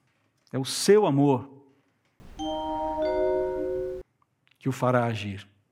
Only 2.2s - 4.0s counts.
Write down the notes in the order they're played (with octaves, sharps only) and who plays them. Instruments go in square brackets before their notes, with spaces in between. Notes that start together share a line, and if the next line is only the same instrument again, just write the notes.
[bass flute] D#4 [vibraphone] G5
[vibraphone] F#4 C5